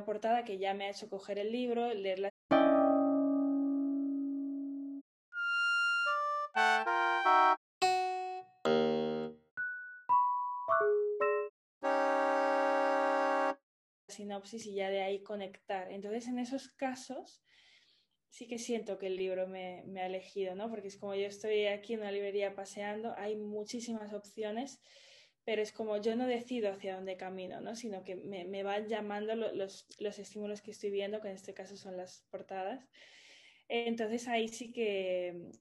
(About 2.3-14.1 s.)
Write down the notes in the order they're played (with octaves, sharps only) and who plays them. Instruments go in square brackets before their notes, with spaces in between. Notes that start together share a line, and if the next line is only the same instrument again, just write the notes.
[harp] C#4 E4 D5 D#5 G5
[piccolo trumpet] F6
[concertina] D5
[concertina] A3 G5 A5 [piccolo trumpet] F#5
[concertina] F4 A#4 [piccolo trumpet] G5
[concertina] D#4 F#4 E5
[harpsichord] F#4
D#2
[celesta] F#6
B5 C#6
E5 C#6 D6 E6 F#6
G#4
G#4 D5 C6 E6 A#6 E7
[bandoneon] C#4 D#4 G4 C#5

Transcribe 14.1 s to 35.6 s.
sinopsis y ya de ahí conectar. Entonces, en esos casos, sí que siento que el libro me, ha elegido, ¿no? Porque es como yo estoy aquí en una librería paseando, hay muchísimas opciones, pero es como yo no decido hacia dónde camino, ¿no? Sino que me, van llamando los estímulos que estoy viendo, que en este caso son las portadas. Entonces ahí sí que,